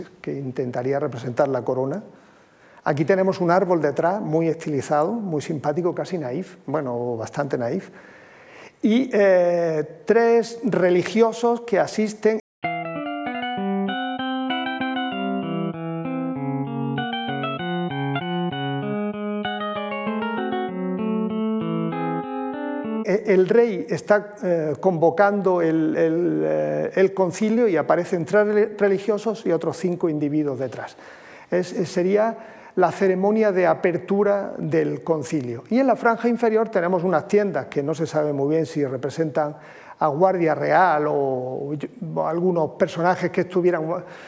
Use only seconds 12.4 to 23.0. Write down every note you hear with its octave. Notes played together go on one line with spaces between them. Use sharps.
E3 F5
E5
D4
F5
B3 F#5
F5
F#5
G3
C4 F#5
C4 G5
E4 F#5
G5
C4 G5
F#5
G3 F5
E3
E3
C4
C#3
A#3
A#3 F#5
G5
C#3 F#5
E5
F3 F#5
C#3 G5
F5
F3 F#5
C#3 F#5
G#3
G#3
G#3 F#5
D#5
G#3 D5
C#5
A3 C5
A#4
C4 F#4
F#4
F#3
A3
A3
E3
C4 G#4
C4
D4
A3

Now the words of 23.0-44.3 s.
E, el rey está eh, convocando eh, el, concilio y aparecen tres religiosos y otros cinco individuos detrás. sería la ceremonia de apertura del concilio. Y en la franja inferior tenemos unas tiendas que no se sabe muy bien si representan a Guardia Real o algunos personajes que estuvieran